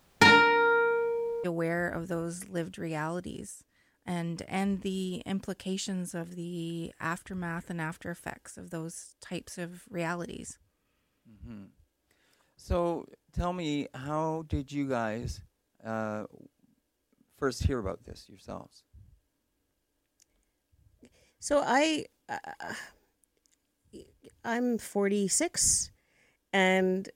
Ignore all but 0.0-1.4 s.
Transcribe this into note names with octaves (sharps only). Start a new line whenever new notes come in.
A#4 A#5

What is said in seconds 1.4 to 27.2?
aware of those lived realities and and the implications of the aftermath and after effects of those types of realities. So tell me, how did you guys uh, first hear about this yourselves? So I, uh, I'm 46, and